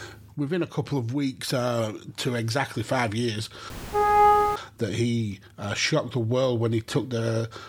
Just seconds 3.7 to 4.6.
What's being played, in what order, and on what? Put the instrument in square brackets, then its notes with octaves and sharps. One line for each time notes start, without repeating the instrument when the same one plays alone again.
[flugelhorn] G#4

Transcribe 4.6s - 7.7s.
that he uh, shocked the world when he took the